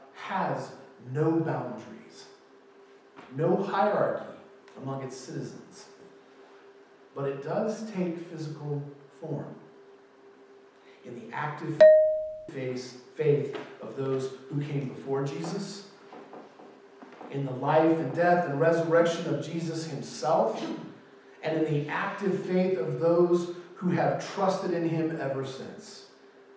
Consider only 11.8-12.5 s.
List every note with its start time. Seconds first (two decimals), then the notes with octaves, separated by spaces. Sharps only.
11.81 D#5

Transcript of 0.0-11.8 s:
has no boundaries, no hierarchy among its citizens. But it does take physical form in the active